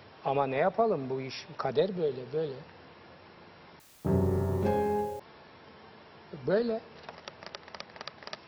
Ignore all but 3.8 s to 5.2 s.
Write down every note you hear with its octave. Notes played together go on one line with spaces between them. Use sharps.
E1 F#2 C3
G#3 C#4 C5 G#5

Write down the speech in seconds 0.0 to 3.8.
Ama ne yapalım bu iş, kader böyle, böyle.